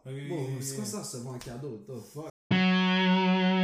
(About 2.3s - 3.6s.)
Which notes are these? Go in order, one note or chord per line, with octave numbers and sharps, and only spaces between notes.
F#3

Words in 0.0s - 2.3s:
Oui, Bon, oui, c'est quoi oui. ça, recevoir un cadeau? What the fuck?